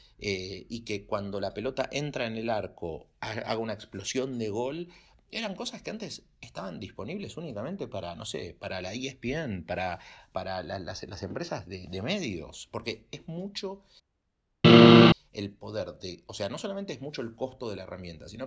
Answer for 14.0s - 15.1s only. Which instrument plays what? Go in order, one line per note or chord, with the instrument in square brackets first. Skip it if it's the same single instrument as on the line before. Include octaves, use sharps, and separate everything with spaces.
[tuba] A#2 [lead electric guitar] E3 G3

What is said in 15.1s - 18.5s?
el poder de, o sea, no solamente es mucho el costo de la herramienta, sino